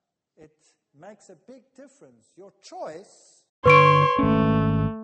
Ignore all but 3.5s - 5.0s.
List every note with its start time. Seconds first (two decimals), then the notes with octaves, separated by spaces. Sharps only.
3.66 G2 D3 B4 C#5 C6 C#6 D7
4.19 G#1 A3 C#4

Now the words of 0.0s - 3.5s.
it makes a big difference. Your choice,